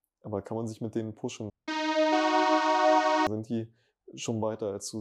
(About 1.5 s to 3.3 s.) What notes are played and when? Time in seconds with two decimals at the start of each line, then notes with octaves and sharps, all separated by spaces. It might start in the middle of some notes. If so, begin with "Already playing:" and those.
1.68 D#4
2.12 F#4